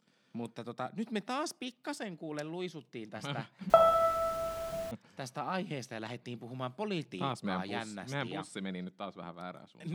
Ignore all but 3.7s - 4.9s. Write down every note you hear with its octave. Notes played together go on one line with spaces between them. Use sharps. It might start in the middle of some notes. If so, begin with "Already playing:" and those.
E5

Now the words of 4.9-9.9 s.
tästä aiheesta ja lähdettiin puhumaan politiikkaa Taas meidän, bus, jännästi. meidän ja- bussi meni nyt taas vähän väärään suuntaan.